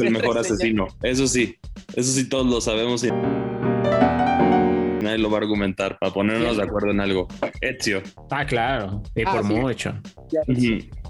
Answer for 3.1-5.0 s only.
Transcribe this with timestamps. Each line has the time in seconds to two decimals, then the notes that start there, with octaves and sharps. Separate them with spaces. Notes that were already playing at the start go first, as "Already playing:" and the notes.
Already playing: B2 G3 A#3 G5
3.23 C#2
3.62 B2 G3 A#3
3.84 D5
3.92 E5
4.01 E2 F#5
4.19 F#5
4.26 G5
4.39 D3 F#3 A#3
4.52 F#5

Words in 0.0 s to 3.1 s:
el mejor asesino. Eso sí, eso sí todos lo sabemos y